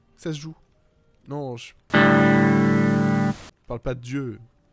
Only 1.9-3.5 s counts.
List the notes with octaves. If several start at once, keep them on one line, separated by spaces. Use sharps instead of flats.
A2 D3 G3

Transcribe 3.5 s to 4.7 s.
parle pas de Dieu,